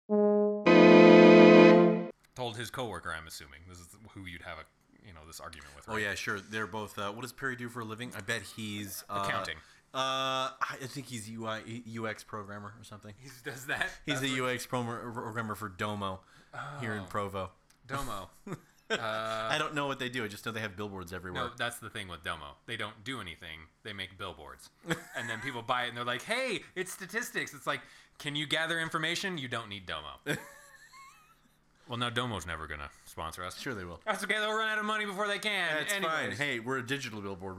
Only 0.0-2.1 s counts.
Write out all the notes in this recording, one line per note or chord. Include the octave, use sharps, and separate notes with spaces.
G#3
F3 A3 B3 D#4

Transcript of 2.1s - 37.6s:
told his coworker, I'm assuming, this is who you'd have a you know this argument with. Oh yeah, sure. They're both. Uh, what does Perry do for a living? I bet he's uh, Accounting. Uh, I think he's UI UX programmer or something. He does that. He's That's a UX programmer for Domo here in Oh. Provo. Domo. Uh, I don't know what they do. I just know they have billboards everywhere. No, that's the thing with Domo. They don't do anything. They make billboards. and then people buy it and they're like, hey, it's statistics. It's like, can you gather information? You don't need Domo. well, now Domo's never going to sponsor us. Sure, they will. That's okay. They'll run out of money before they can. That's fine. Hey, we're a digital billboard.